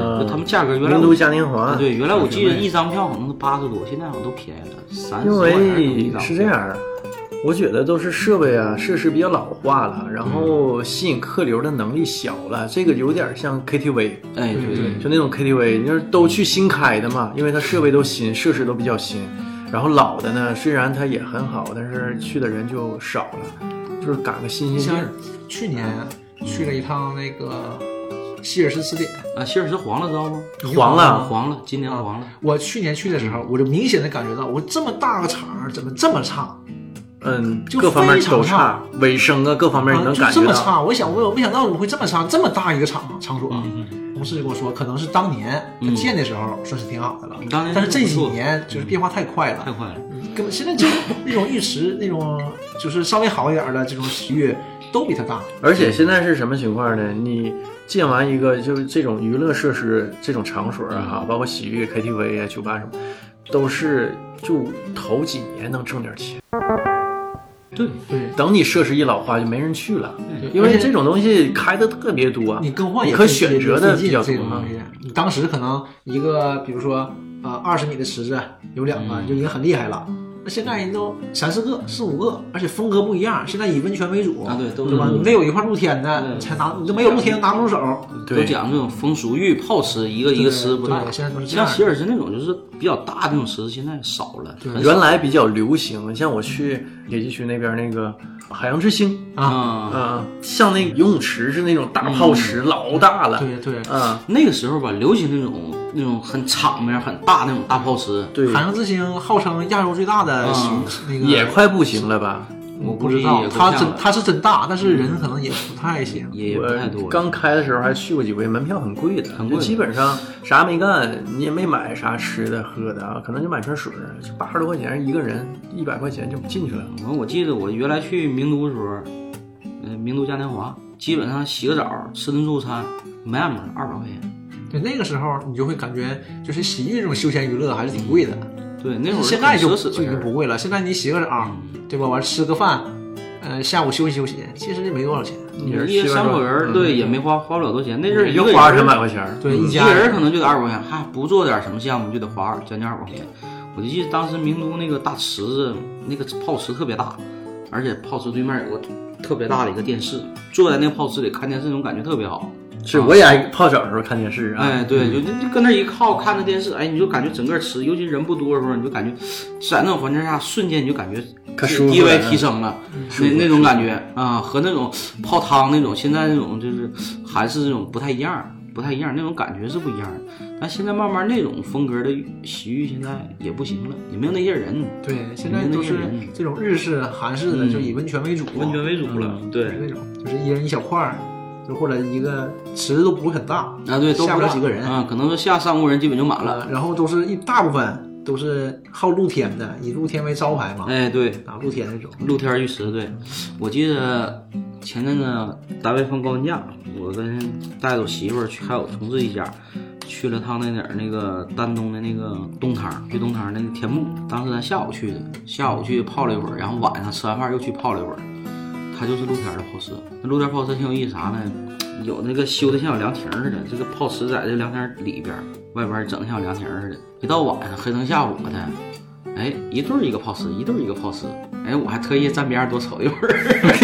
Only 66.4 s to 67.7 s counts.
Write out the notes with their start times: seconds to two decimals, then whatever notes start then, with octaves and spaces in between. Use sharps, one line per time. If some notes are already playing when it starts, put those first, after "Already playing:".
66.53 A#3
66.61 G4
66.69 A3
66.78 C#5
66.86 G4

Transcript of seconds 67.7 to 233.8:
对，对，等你设施一老化，就没人去了，对因为这种东西开的特别多，你更换你可也费选择的费比较多啊劲这种东。西。你当时可能一个，比如说呃二十米的池子有两个，嗯就已经很厉害了。那现在人都三四个、四五个，而且风格不一样。现在以温泉为主啊对都是吧？你得有一块露天的，你才拿，你都没有露天拿不出手。都，讲这种风俗浴、泡池，一个一个池不大对。现在都是像希尔斯那种就是比较大的那种池子，现在少了，原来比较流行，像我去铁西区那边那个海洋之星啊。像那个游泳池是那种大泡池，老大了。对对，嗯，那个时候吧，流行那种那种很场面很大那种大泡池，对，海洋之星号称亚洲最大的那个，也快不行了吧？我不知道它真它是真大，但是人可能也不太行。也也不太多。刚开的时候还去过几回，门票很贵的，很贵基本上啥没干，你也没买啥吃的喝的啊，可能就买瓶水，就八十多块钱一个人，一百块钱就进去了。我我记得我原来去名都的时候，呃，名都嘉年华，基本上洗个澡、吃顿自助餐，没按摩二百块钱。对，那个时候你就会感觉，就是洗浴这种休闲娱乐还是挺贵的。对，那会儿现在就就已经不贵了。现在你洗个澡，对吧？完吃个饭，呃，下午休息休息，其实也没多少钱。也是一七八十三口人对，也没花花不了多钱。那阵儿就花二三百块钱。对，一人可能就得二百块钱，还不做点什么项目就得花二将近二百块钱。我就记得当时名都那个大池子，那个泡池特别大，而且泡池对面有个特别大的一个电视，坐在那个泡池里看电视那种感觉特别好。是，我也爱泡澡的时候看电视啊。哎，对，就就就跟那一靠看着电视，哎，你就感觉整个池，尤其人不多的时候，你就感觉在那种环境下，瞬间你就感觉可舒地位提升了，那那种感觉啊，和那种泡汤那种现在那种就是还是这种不太一样，不太一样，那种感觉是不一样的。但现在慢慢那种风格的洗浴现在也不行了，也没有那些人，对，现在都是这种日式、韩式的，嗯就以温泉为主，温泉为主了，对那种，就是一人一小块儿，就或者一个池子都不会很大，啊，对，都下不了几个人啊，可能说下三五人基本就满了。呃，然后都是一大部分都是好露天的，以露天为招牌嘛，哎，对，啊，露天那种。露天浴池，对我记得前阵子单位放高温假，我跟带着我媳妇儿去，还有同事一家去了趟那点儿那个丹东的那个东汤，去东汤那个天幕。当时咱下午去的，下午去泡了一会儿，然后晚上吃完饭又去泡了一会儿。它就是露天的泡池，那露天泡池挺有意思啥呢？有那个修的像小凉亭似的，这个泡池在这凉亭里边，外边整的像凉亭似的。一到晚上黑灯瞎火的，哎，一对儿一个泡池，一对儿一个泡池，哎，我还特意站边上多瞅一会儿，